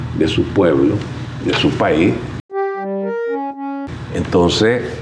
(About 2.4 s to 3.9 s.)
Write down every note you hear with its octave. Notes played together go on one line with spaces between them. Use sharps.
G4
G3
A#4
C#4
C#4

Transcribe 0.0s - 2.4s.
de su pueblo, de su país.